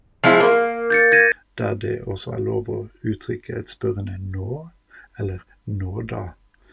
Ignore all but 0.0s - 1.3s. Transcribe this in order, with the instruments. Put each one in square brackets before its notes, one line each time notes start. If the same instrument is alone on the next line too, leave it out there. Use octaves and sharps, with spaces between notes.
[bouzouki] F3 G#3 E4
A#3
[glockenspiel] G6 A6 C#7
G#6 A#6 D#7